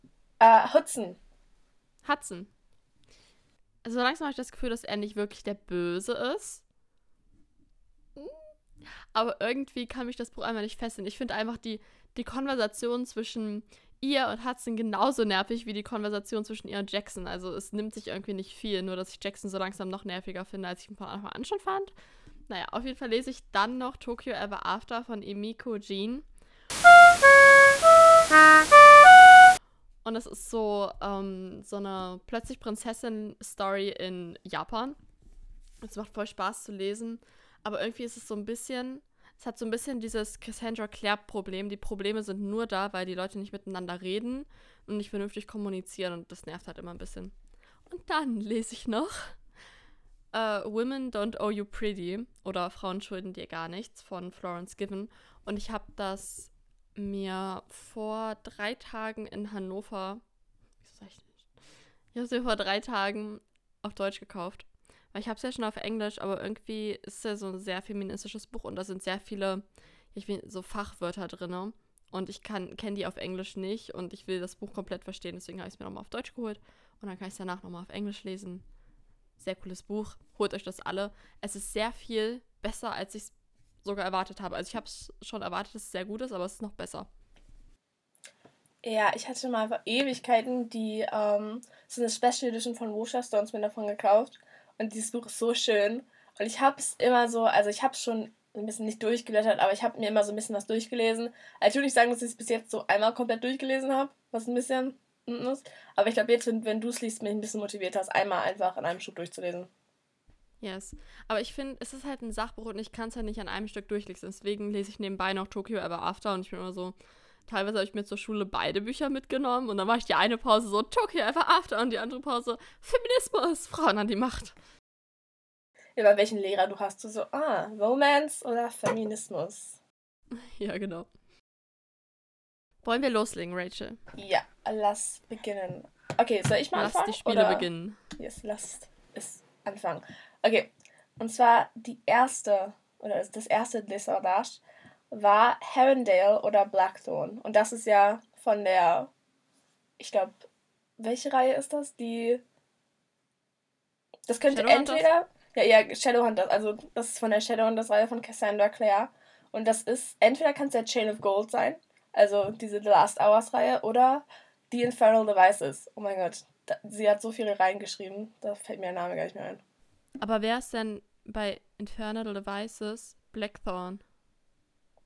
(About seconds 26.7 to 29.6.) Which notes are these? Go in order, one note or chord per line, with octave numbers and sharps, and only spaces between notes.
F5
C#5
E5
D#4
D5
F#5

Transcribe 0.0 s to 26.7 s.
Uh, Hudson. Hudson. Also langsam habe ich das Gefühl, dass er nicht wirklich der Böse ist. Aber irgendwie kann mich das Buch einmal nicht fesseln. Ich finde einfach die, die Konversation zwischen ihr und Hudson genauso nervig wie die Konversation zwischen ihr und Jackson. Also es nimmt sich irgendwie nicht viel, nur dass ich Jackson so langsam noch nerviger finde, als ich ihn von Anfang an schon fand. Naja, auf jeden Fall lese ich dann noch Tokyo Ever After von Emiko Jean.